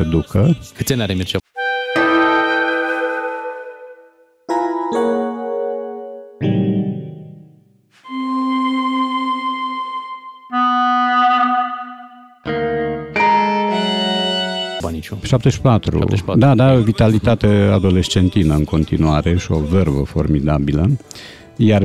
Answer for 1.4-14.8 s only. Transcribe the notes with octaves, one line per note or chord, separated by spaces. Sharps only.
B4 G5
E4 A4 D5 D#5
E4 F4 B4 G#5 A#5 B5
A#3 G#4 A#4 C#5 F#5
A2 C3 D#3 F#3 G3
C4 C6
B3
D2 D#3 A#3
G#3 A4 A#5 D7
F#3 E5 F#5